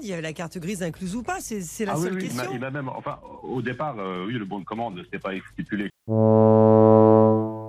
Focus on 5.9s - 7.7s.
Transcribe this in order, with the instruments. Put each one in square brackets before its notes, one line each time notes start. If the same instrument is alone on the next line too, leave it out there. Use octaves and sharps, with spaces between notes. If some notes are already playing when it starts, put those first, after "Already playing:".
[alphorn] A2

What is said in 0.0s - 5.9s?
il y avait la carte grise incluse ou pas C'est la Ah oui, seule oui, il m'a- question. il m'a même, enfin, au départ, euh, oui, le bon de commande, c'était pas stipulé